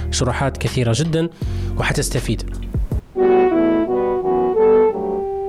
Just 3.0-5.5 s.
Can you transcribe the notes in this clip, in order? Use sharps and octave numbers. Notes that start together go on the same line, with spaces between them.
A2 G3 B3 F#4
E2 B2 A3 E4
B2 G3 B3 F#4
F#2 E3 B3 F#4
B2 G3 B3 A4
G2 F#3 A3 G4